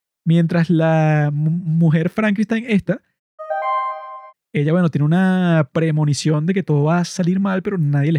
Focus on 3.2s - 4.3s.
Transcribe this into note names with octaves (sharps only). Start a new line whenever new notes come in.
D#5
G5
C6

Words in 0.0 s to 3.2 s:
Mientras la mu- mujer Frankenstein esta,